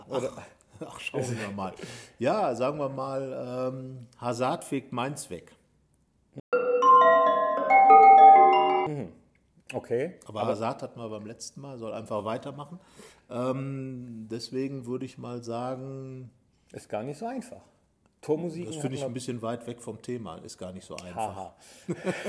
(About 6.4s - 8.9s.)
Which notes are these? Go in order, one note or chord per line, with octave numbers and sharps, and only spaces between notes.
B4
C6
E5
D#5
C#5
G5
A4
G5
D#5
F#4
B5
G#5